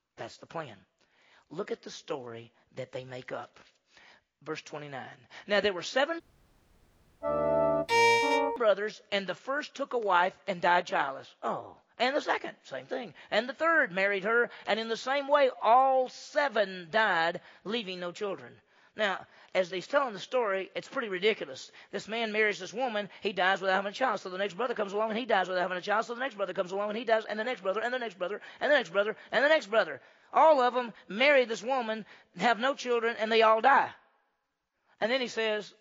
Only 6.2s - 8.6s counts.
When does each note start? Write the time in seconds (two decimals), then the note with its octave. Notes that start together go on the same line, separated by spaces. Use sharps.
7.23 D#2 D4 E5
7.89 A#2 A#4
8.22 C#4 D4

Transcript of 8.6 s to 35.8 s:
brothers, and the first took a wife and died childless. Oh. And the second, same thing. And the third married her, and in the same way all seven died, leaving no children. Now, as he's telling the story, it's pretty ridiculous. This man marries this woman, he dies without having a child. So the next brother comes along and he dies without having a child. So the next brother comes along and he dies, and the next brother, and the next brother, and the next brother, and the next brother. All of them marry this woman, have no children, and they all die. And then he says,